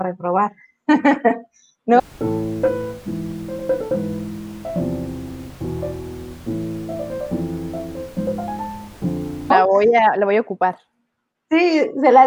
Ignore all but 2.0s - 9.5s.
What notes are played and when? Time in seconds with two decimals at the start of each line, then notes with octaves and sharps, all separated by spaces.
2.21 A2 E3 A4
2.63 B4
3.06 G#2 E3
3.48 C5
3.59 C5
3.69 B4
3.80 A4
3.91 G#2 E3 B4
4.65 E5
4.75 E2 C3 F3 D5
5.61 E2 B2
5.82 D5
6.46 A2 E3
6.89 E5
6.99 D5
7.10 C5
7.21 D5
7.31 F2 E3
7.73 E5
7.95 C5
8.16 G#2 F3 C5
8.27 B4
8.38 F5
8.48 G#5
8.59 A5
9.02 F2 D3 F3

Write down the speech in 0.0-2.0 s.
a reprobar. ¿No?